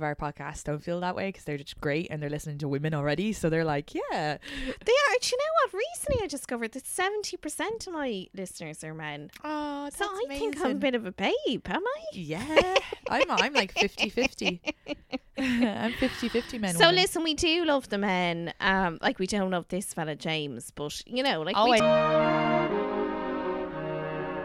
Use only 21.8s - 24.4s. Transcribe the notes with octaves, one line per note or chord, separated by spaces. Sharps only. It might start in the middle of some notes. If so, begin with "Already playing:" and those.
Already playing: D#3 A#3 D#4 D#5
F4 F5
F#3 G#3 C4 D#4 G#4
F#3 F#4
D#3 F#3 C#4 D#4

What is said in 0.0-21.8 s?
our podcasts don't feel that way because they're just great and they're listening to women already. So they're like, yeah, They are. Do you know what? Recently I discovered that 70% of my listeners are men. oh, that's So I think I'm a bit of a babe, am I? Yeah, I'm I'm like 50-50. I'm 50-50 men. So women. listen, we do love the men. Um, like we don't love this fella James, but you know, like oh, we I